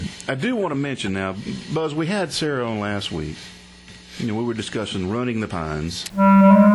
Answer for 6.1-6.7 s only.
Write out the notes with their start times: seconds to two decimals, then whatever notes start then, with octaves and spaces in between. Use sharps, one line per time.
6.13 G3
6.42 G3
6.51 G#3